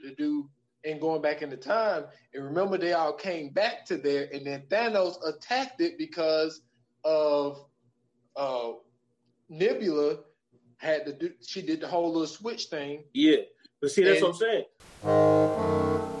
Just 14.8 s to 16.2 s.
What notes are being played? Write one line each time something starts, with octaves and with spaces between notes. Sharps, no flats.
G#2 D#3 G#3
F#2 D#3 A3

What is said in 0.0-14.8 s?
to do and going back in the time. And remember, they all came back to there, and then Thanos attacked it because of uh, Nebula had to do. She did the whole little switch thing. Yeah, but see, that's and, what I'm saying.